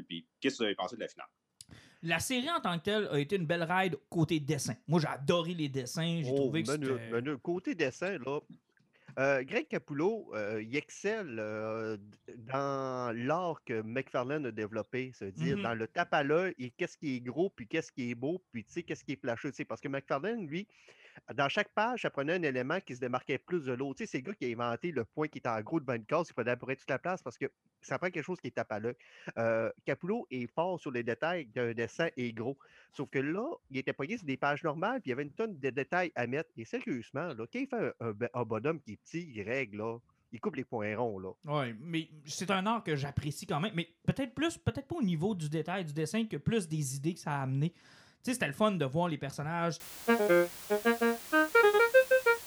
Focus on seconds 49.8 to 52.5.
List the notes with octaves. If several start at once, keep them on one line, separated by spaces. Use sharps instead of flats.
A#3
G#3
F3
G#3
A#3
A#3
D#4
A#4
G#4
G#4
A#4
C5
C5
A#4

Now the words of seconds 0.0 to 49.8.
Puis qu'est-ce que vous avez pensé de la finale? La série en tant que telle a été une belle ride côté dessin. Moi, j'ai adoré les dessins. J'ai oh, trouvé que c'était... Côté dessin, là, euh, Greg Capullo, euh, il excelle euh, dans l'art que McFarlane a développé, c'est-à-dire mmh dans le tape à l'œil et qu'est-ce qui est gros, puis qu'est-ce qui est beau, puis tu sais, qu'est-ce qui est placheux. Parce que McFarlane, lui, dans chaque page, ça prenait un élément qui se démarquait plus de l'autre. C'est le gars qui a inventé le point qui est en gros de une case, il fallait à toute la place parce que ça prend quelque chose qui est à l'œil. Capullo est fort sur les détails d'un dessin est gros. Sauf que là, il était pogné sur des pages normales, puis il y avait une tonne de détails à mettre. Et sérieusement, là, quand il fait un, bonhomme qui est il règle, là. Il coupe les points ronds, là. Oui, mais c'est un art que j'apprécie quand même. Mais peut-être plus, peut-être pas au niveau du détail du dessin que plus des idées que ça a amené. Tu sais, c'était le fun de voir les personnages.